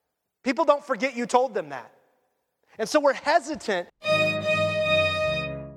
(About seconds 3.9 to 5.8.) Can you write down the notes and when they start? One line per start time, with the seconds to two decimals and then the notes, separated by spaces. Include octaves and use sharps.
4.05 G#2 D#3 F#3 D#5 D#6
4.43 G#2 E3 D#5 D#6
4.81 F#2 D#3 F#3 D#5 D#6
5.20 C#2 C#3 E3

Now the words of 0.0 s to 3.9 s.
People don't forget you told them that. And so we're hesitant.